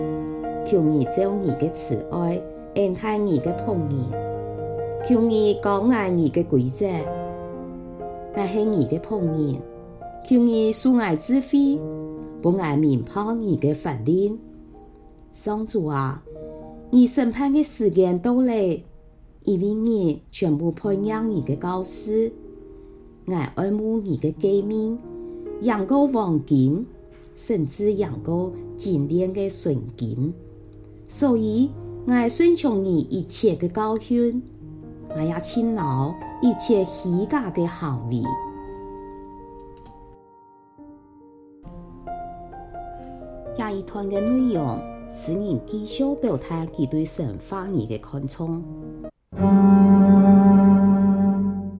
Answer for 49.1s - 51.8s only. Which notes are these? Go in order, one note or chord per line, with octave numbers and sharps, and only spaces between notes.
F#1 G3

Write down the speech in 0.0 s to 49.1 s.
求你照你的慈爱恩待你的仆人，求你讲爱你的规则，我是你的仆人，求你赐我智慧，不爱明白你的法令。上主啊，你审判的时间到了。因为你全部培养你的教示，我爱慕你的革命，养过黄金，甚至养过精炼的纯金，所以我顺从你一切的教训，我也勤劳一切虚假的行为。下一段的内容是人继续表达其对神话语的看重。